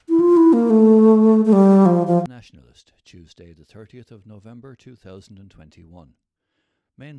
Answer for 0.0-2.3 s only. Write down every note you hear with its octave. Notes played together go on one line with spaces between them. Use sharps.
E4
F4
E4
A#3
A3
A3
G3
F3
F3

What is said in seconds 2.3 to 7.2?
Nationalist, Tuesday, the 30th of November 2021. Main